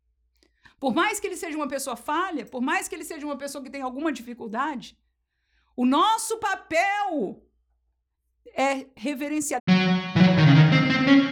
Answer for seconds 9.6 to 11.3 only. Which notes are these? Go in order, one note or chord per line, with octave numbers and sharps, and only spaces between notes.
F#3
E3
F#3
D#3
C#3
D#3
C4
C4
C#4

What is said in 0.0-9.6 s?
Por mais que ele seja uma pessoa falha, por mais que ele seja uma pessoa que tem alguma dificuldade, o nosso papel é reverenciar.